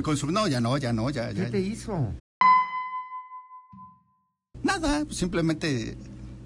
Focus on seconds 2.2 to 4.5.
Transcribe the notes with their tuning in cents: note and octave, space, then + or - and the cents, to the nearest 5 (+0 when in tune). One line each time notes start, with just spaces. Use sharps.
B5 +45